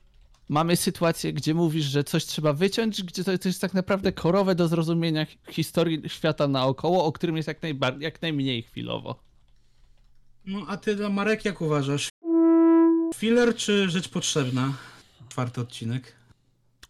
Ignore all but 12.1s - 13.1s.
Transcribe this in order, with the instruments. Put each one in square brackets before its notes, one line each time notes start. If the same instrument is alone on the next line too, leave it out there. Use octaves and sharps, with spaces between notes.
[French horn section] E4